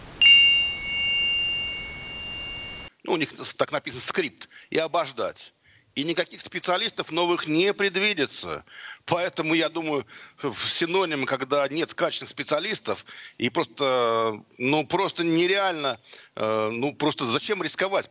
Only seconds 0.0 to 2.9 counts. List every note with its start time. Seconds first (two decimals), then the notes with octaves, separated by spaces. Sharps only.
0.22 C#7 F7